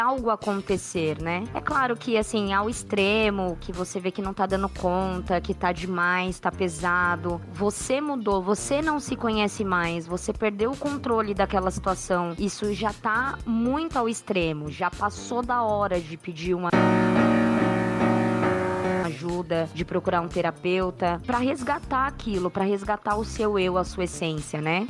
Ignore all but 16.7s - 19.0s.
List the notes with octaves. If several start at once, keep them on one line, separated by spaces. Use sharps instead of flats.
A#1 A#2 F#3 D#4
A#1 A#2 F#3 D#4
A#1 A#2 F#3 D#4
A#1 A#2 F#3 D#4
G#1 F#2 F#3
F#3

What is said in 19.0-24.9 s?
ajuda, de procurar um terapeuta, para resgatar aquilo, para resgatar o seu eu, a sua essência, né?